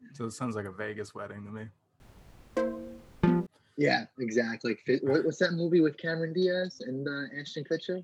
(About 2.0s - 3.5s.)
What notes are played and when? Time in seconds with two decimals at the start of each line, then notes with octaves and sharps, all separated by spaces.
2.57 A#3 E4 C5
3.23 F3 G3 B3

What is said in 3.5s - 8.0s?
Yeah, exactly. What's that movie with Cameron Diaz and uh, Ashton Kutcher?